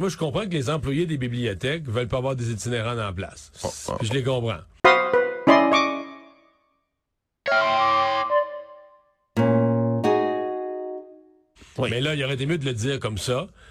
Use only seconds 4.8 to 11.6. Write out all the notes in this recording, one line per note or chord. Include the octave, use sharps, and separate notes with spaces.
F#4 C5 F5 B5 C6 D#6
B4
C#4 E4 D5 D#5 C6
D#5 C#6 D6
C#5 E5 G5 F6
C6
D6
D6
D5 C6
A#2 C#4
D#4 F#4 G#4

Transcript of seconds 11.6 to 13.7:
Oui. Mais là, il aurait été mieux de le dire comme ça,